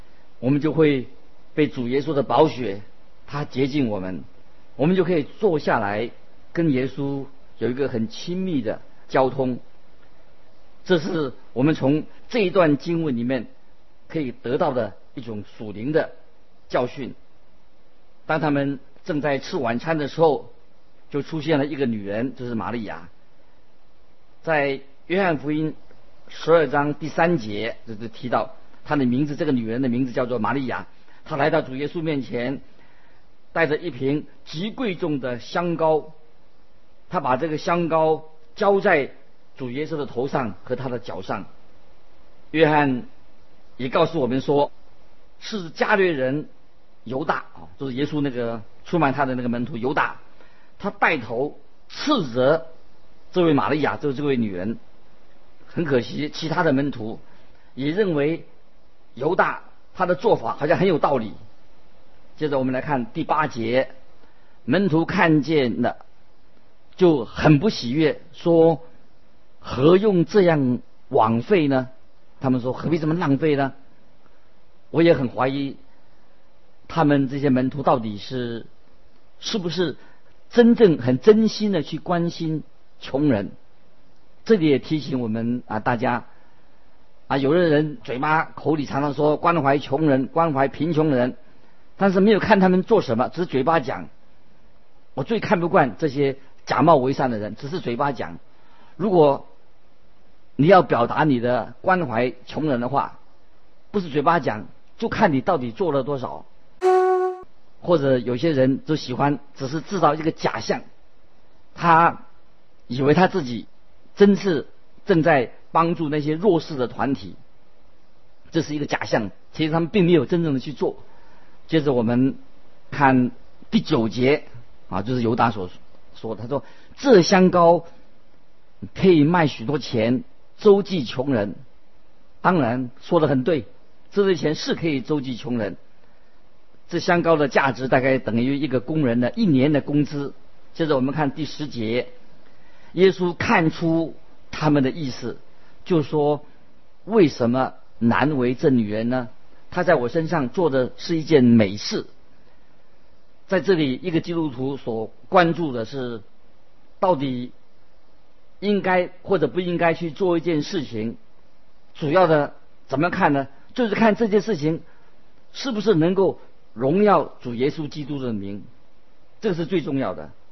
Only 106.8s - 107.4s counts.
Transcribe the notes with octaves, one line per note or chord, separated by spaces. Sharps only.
F#4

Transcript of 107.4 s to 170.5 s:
或者有些人就喜欢只是制造一个假象。他以为他自己真是正在帮助那些弱势的团体，这是一个假象。其实他们并没有真正的去做。接着我们看第九节啊，就是犹达所说，他说这香膏可以卖许多钱，周济穷人。当然说的很对，这些钱是可以周济穷人。这香膏的价值大概等于一个工人的一年的工资。接着我们看第十节，耶稣看出他们的意思，就说：“为什么难为这女人呢？她在我身上做的是一件美事。”在这里，一个基督徒所关注的是，到底应该或者不应该去做一件事情。主要的怎么看呢？就是看这件事情是不是能够荣耀主耶稣基督的名，这是最重要的。